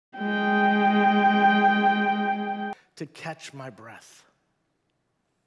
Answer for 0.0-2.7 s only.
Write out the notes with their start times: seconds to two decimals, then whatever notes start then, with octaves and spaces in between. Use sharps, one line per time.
0.18 G#3 G5